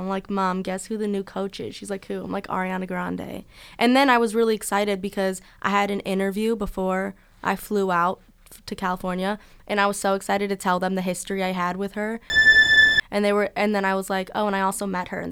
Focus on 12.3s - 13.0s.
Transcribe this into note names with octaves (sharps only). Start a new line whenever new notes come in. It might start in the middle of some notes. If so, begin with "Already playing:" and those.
Already playing: A6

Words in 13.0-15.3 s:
And they were and then I was like, Oh, and I also met her and